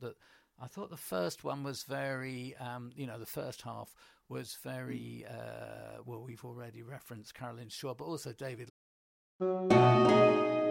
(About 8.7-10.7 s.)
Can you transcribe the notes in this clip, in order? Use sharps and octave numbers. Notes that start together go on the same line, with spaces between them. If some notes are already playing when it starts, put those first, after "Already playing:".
F#3
B2 A3 F#4 D#5
D#4 G#4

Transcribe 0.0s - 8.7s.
that I thought the first one was very, um, you know, the first half was very, uh, well, we've already referenced Caroline Shaw, but also David